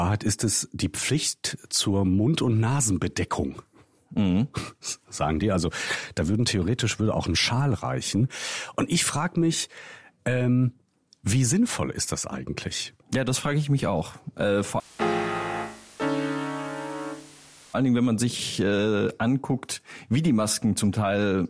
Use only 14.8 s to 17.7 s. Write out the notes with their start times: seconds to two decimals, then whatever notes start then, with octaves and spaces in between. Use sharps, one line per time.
14.99 A1 F3 A3 F4 G#4 G5
16.00 D3 C#4 D#4 A4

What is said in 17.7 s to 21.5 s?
allen Dingen, wenn man sich äh, anguckt, wie die Masken zum Teil